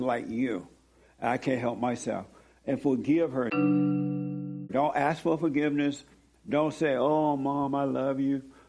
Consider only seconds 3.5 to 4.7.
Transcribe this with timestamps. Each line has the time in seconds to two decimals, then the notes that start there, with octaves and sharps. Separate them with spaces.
3.51 C#3 F#3 D4 D#4 B4